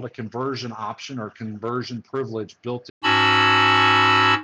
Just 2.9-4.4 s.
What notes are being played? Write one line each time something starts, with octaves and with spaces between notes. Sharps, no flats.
G#2 C#4 F#4 A5 B5 E6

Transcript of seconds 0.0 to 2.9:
a conversion option or conversion privilege built